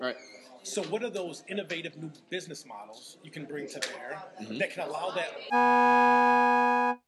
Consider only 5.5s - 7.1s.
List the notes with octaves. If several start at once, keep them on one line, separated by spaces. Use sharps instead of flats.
B3 G#5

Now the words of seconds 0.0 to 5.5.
Right. So, what are those innovative new business models you can bring to bear Mm-hmm. that can allow that